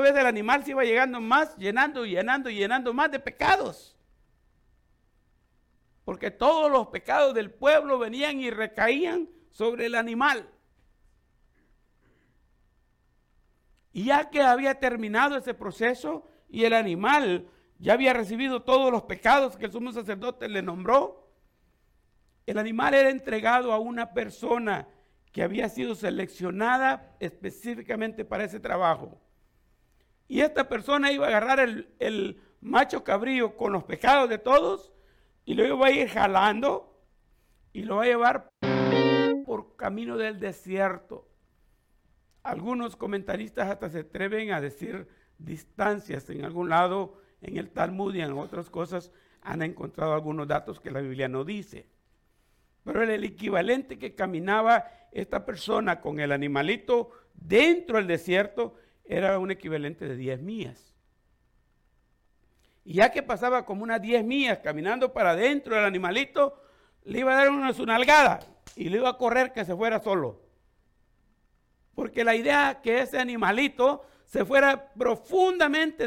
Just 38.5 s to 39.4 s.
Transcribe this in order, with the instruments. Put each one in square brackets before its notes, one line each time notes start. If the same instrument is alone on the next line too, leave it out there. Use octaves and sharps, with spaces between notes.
[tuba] C3 [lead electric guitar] G3 C#4
[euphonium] C#4 [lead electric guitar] G4 [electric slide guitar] A#4